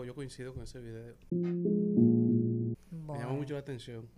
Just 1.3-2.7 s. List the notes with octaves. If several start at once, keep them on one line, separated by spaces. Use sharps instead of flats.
F3
G#3
A#2
A#2